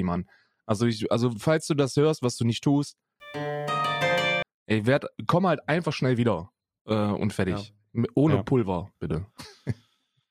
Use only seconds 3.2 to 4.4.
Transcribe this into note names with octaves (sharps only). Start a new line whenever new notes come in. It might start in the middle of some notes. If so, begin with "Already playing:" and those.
Already playing: D5
D3
A#3 D#5
D5
F3 C5
D5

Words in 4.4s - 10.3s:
ey, werd, komm halt einfach schnell wieder äh, und fertig. M- Ohne Ja. Pulver, bitte.